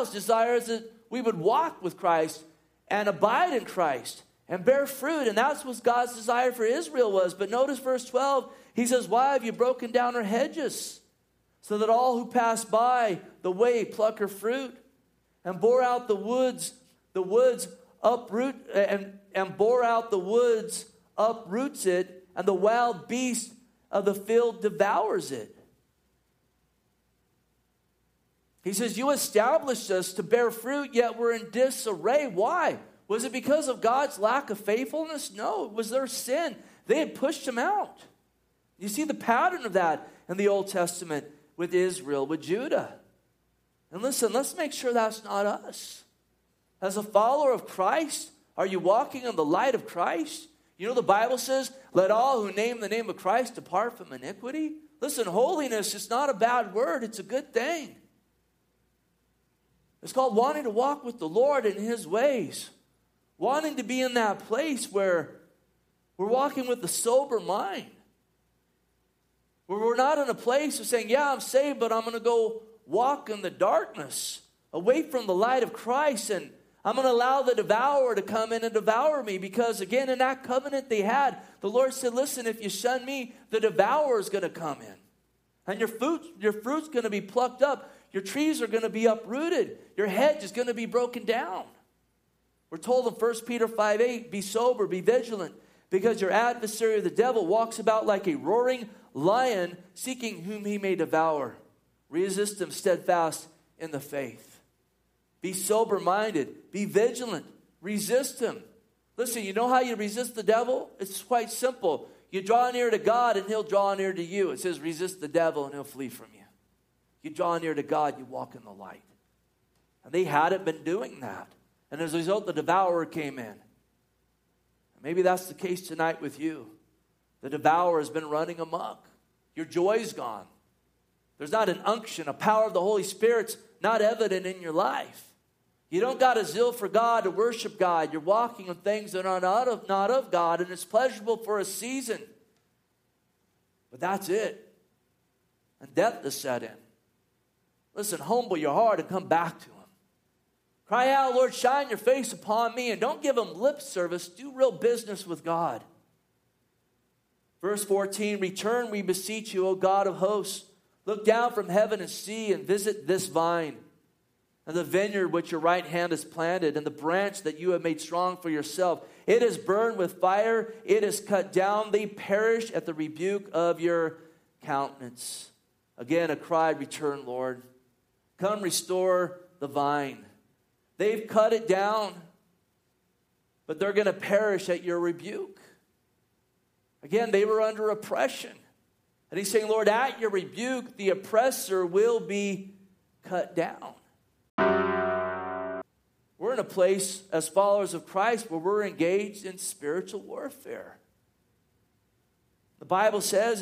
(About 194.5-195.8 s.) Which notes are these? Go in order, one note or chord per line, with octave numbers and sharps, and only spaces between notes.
F#2 F#3 G3